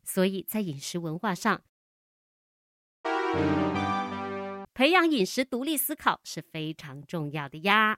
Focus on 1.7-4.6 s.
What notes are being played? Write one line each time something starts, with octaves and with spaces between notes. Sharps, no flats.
E4 F#4 G4 A#4
F#2 D3 G3 D#4
G2 B3 G5 D6
G3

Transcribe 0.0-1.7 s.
所以在饮食文化上。